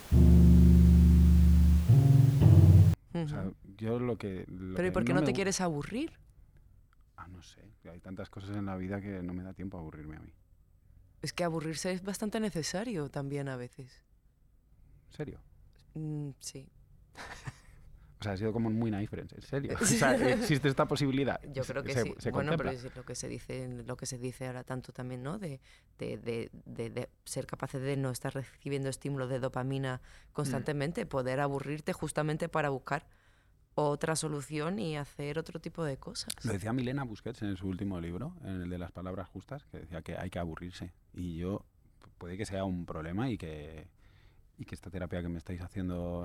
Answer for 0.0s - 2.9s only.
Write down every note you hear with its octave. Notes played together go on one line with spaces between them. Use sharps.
D2 B2 F3
A#2 C#3
F#2 A2 D#3 E3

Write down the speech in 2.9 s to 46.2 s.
O sea, yo lo que... lo pero ¿y por qué no, me te quieres aburrir? Ah, no sé. Hay tantas cosas en la vida que no me da tiempo a aburrirme a mí. Es que aburrirse es bastante necesario también a veces. ¿En serio? Mm, sí. O sea, ha sido como un muy nice friends. ¿En serio? O sea, ¿existe esta posibilidad? Yo creo que Se- sí. se bueno, pero es lo que se dice, lo que se dice ahora tanto también, ¿no? De, de, de- de- de ser capaces de no estar recibiendo estímulos de dopamina constantemente, poder aburrirte justamente para buscar otra solución y hacer otro tipo de cosas. Lo decía Milena Busquets en su último libro, en el de las palabras justas, que decía que hay que aburrirse. Y yo, pu- puede que sea un problema y que, y que esta terapia que me estáis haciendo...